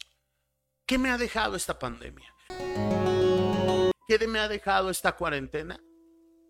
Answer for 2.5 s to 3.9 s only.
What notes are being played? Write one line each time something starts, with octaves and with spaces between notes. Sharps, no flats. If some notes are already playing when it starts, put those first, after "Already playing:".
Already playing: F#4
C#4
G#2
F#3
F#4
C#4
G#2
F#3
F#4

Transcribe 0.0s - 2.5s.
¿Qué me ha dejado esta pandemia?